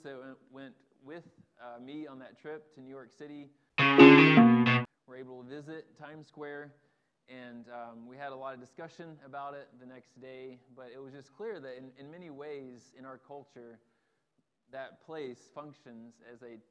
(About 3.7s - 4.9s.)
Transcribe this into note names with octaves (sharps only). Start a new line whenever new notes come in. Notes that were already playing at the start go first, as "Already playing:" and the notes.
C#3
D3 C#4 F4 G#4
D#3
B2 A#3
B2